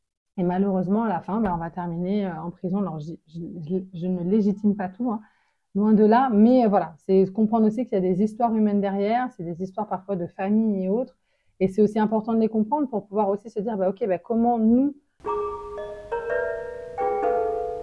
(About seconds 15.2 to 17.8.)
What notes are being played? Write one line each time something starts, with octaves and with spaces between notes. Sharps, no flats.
F4 G#4 A#5 D6
D#5
A#4 C#5 A#5
B4 D5 E5
F4 G#4 B4 G5
D#4 A4 B4 F5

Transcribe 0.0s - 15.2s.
Et malheureusement, à la fin, ben, on va terminer euh, en prison. Alors, je, je, je ne légitime pas tout, hein, loin de là, mais euh, voilà, c'est comprendre aussi qu'il y a des histoires humaines derrière, c'est des histoires parfois de famille et autres, et c'est aussi important de les comprendre pour pouvoir aussi se dire, bah, ok, bah, comment nous,